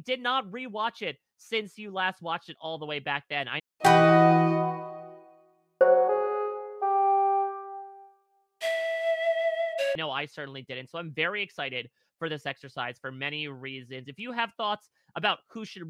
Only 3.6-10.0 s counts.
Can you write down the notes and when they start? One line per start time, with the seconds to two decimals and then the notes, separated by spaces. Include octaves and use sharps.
3.85 E3 F#4 G4 B4 D#5
5.81 F#3 C5
6.09 G#4
6.82 G4
8.62 E5
9.78 C#5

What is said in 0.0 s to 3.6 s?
did not rewatch it since you last watched it all the way back then. I